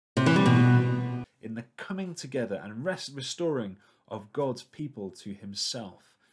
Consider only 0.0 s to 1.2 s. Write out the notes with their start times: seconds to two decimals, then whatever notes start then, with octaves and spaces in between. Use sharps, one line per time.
0.17 C3
0.26 E3
0.36 G3
0.46 B2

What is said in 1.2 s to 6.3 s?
in the coming together and rest restoring of God's people to himself,